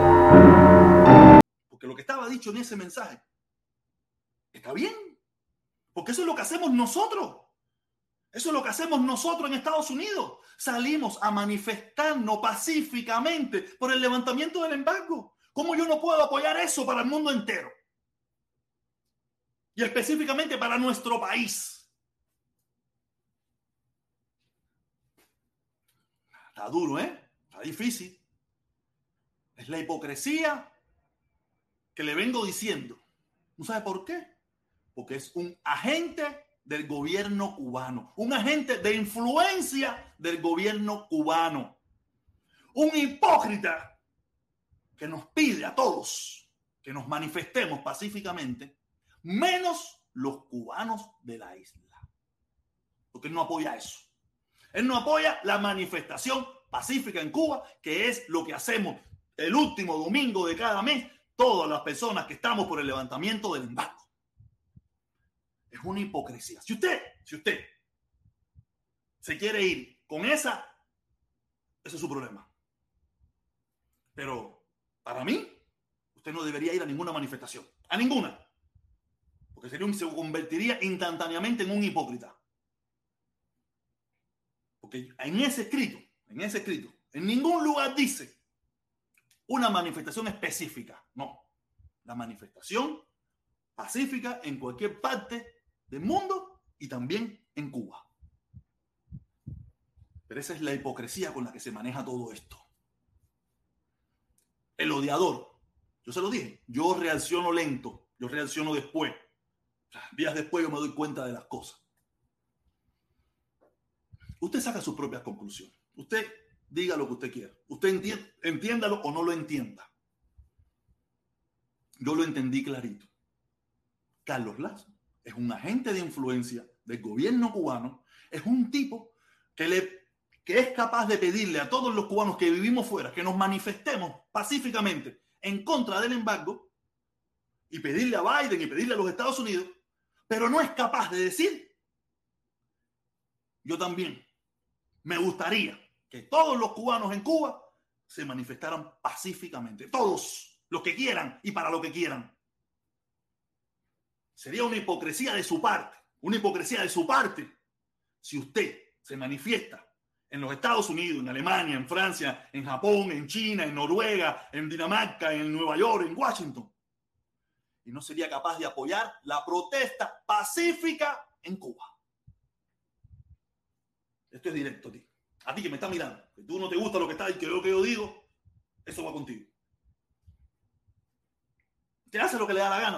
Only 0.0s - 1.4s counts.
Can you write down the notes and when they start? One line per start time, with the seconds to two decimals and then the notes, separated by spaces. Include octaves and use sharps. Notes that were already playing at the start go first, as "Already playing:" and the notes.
Already playing: F2 D3 A#5
0.29 F2 D3 F#3
1.06 E2 C3 D#3 G3 A5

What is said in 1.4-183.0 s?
Porque lo que estaba dicho en ese mensaje está bien. Porque eso es lo que hacemos nosotros. Eso es lo que hacemos nosotros en Estados Unidos. Salimos a manifestarnos pacíficamente por el levantamiento del embargo. ¿Cómo yo no puedo apoyar eso para el mundo entero? Y específicamente para nuestro país. Está duro, ¿eh? Está difícil. Es la hipocresía que le vengo diciendo. ¿No sabe por qué? Porque es un agente del gobierno cubano, un agente de influencia del gobierno cubano, un hipócrita que nos pide a todos que nos manifestemos pacíficamente, menos los cubanos de la isla, porque no apoya eso. Él no apoya la manifestación pacífica en Cuba, que es lo que hacemos el último domingo de cada mes, todas las personas que estamos por el levantamiento del embargo. Es una hipocresía. Si usted, si usted se quiere ir con esa, ese es su problema. Pero para mí, usted no debería ir a ninguna manifestación, a ninguna, porque sería se convertiría instantáneamente en un hipócrita. Porque en ese escrito, en ese escrito, en ningún lugar dice una manifestación específica. No. La manifestación pacífica en cualquier parte del mundo y también en Cuba. Pero esa es la hipocresía con la que se maneja todo esto. el odiador. Yo se lo dije, yo reacciono lento, yo reacciono después. días después yo me doy cuenta de las cosas. Usted saca sus propias conclusiones. Usted diga lo que usted quiera. Usted entiéndalo o no lo entienda. Yo lo entendí clarito. Carlos Lazo es un agente de influencia del gobierno cubano, es un tipo que, le, que es capaz de pedirle a todos los cubanos que vivimos fuera que nos manifestemos pacíficamente en contra del embargo y pedirle a Biden y pedirle a los Estados Unidos, pero no es capaz de decir, yo también me gustaría que todos los cubanos en Cuba se manifestaran pacíficamente, todos los que quieran y para lo que quieran. Sería una hipocresía de su parte, una hipocresía de su parte, si usted se manifiesta en los Estados Unidos, en Alemania, en Francia, en Japón, en China, en Noruega, en Dinamarca, en Nueva York, en Washington, y no sería capaz de apoyar la protesta pacífica en Cuba. Esto es directo a ti. A ti que me estás mirando, que tú no te gusta lo que está y que lo que yo digo, eso va contigo. Usted hace lo que le da la gana.